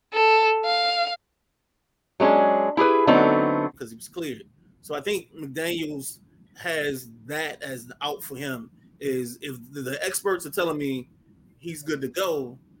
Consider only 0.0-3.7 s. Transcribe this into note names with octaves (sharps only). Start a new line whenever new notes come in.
A4
F5
F#3 G#3 C#4 D4 G#4
E4 G4 G#4 B4
D3 F#3 A3 B3 C4 D#4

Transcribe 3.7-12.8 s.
Because he was cleared. So I think McDaniel's has that as the out for him. Is if the experts are telling me he's good to go,